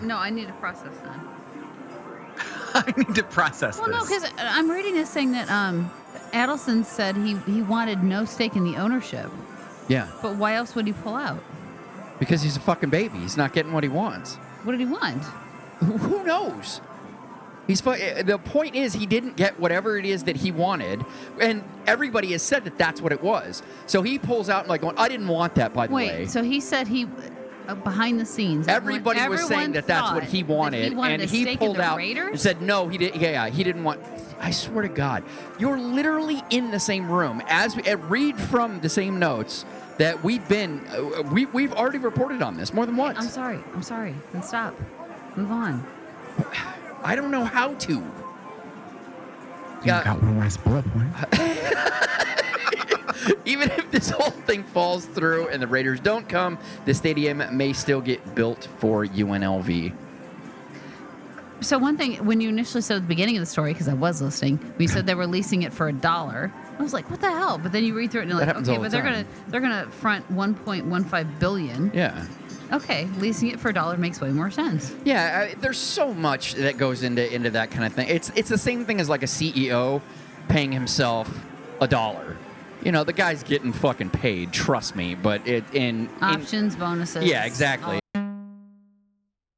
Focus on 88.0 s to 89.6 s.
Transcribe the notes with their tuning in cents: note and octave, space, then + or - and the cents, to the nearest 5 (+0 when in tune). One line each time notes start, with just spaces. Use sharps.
G#3 -45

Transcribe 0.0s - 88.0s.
to- no, I need to process that. I need to process Well, no, because I'm reading this thing that um, Adelson said he, he wanted no stake in the ownership. Yeah, But why else would he pull out? because he's a fucking baby. He's not getting what he wants. What did he want? Who, who knows? He's eh, the point is he didn't get whatever it is that he wanted, and everybody has said that that's what it was. So he pulls out and like, going, I didn't want that, by the Wait, way. so he said he, uh, behind the scenes, Everybody everyone- was saying that that's what he wanted, he wanted and he pulled out Raiders? and said no, he didn't. Yeah, he didn't want. I swear to God, you're literally in the same room as we uh, read from the same notes that we've been. Uh, we we've already reported on this more than once. I'm sorry. I'm sorry. Then stop. Move on. I don't know how to. You've Yeah. got one last bullet point. Even if this whole thing falls through and the Raiders don't come, the stadium may still get built for UNLV. So one thing, when you initially said at the beginning of the story, because I was listening, when you said they were leasing it for a dollar, I was like, "What the hell?" But then you read through it and you're like, "Okay, all but the they're time. gonna they're gonna front 1.15 billion. Yeah. Okay, leasing it for a dollar makes way more sense. Yeah, I, there's so much that goes into into that kind of thing. It's it's the same thing as like a CEO paying himself a dollar. You know, the guy's getting fucking paid. Trust me. But it in, in Options, bonuses. yeah, exactly.